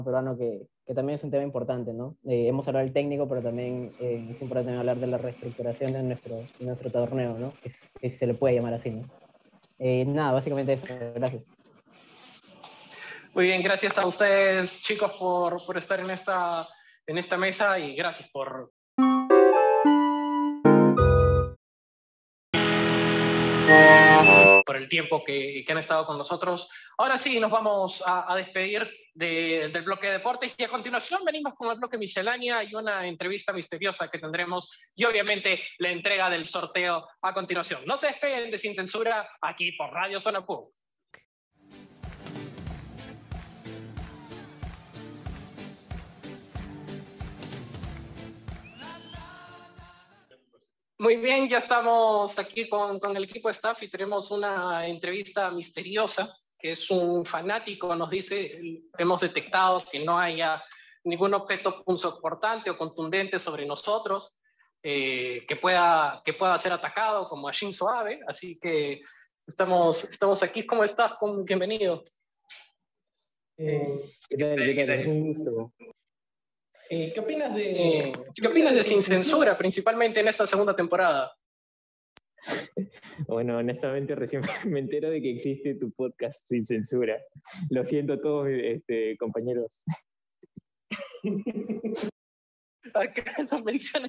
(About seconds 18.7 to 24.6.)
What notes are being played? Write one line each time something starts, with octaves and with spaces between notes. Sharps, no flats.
C4 C#6
E4 F#4 G4 C5 C#5 F#5
A4 C5 D5 G#5 A5
D4 B5
D3 G#3 C4 D#4 F4 A#4
C2 F2 C3 B4 D#6
E3 G#3
D#3 A#6
G2 E7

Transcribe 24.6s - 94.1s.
por el tiempo que, que han estado con nosotros. Ahora sí, nos vamos a, despedir de- del bloque de deportes y a continuación venimos con el bloque miscelánea y una entrevista misteriosa que tendremos y obviamente la entrega del sorteo a continuación. No se despeguen de Sin Censura aquí por Radio Zona Pub. Muy bien, ya estamos aquí con, el equipo staff y tenemos una entrevista misteriosa, que es un fanático, nos dice, hemos detectado que no haya ningún objeto punzocortante o contundente sobre nosotros eh, que, pueda, que pueda ser atacado como a Shinzo Abe, así que estamos, estamos aquí. ¿Cómo estás? Bienvenido. ¿Qué tal? ¿Qué tal? Es un gusto. Eh, ¿Qué opinas de, qué opinas de Sin Censura, principalmente en esta segunda temporada? Bueno, honestamente recién me entero de que existe tu podcast sin censura. Lo siento a todos este, compañeros. Acá nos menciona